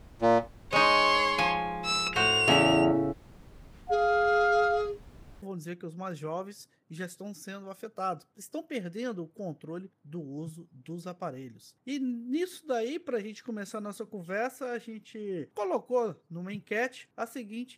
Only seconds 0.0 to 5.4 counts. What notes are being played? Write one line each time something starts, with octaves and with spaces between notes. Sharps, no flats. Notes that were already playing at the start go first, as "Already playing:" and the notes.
A#2
G#3 D#4 C#5 C6
F3 G#5
E6
A2 F#4 C5 F7
E2 C#3 E5
G#4 F5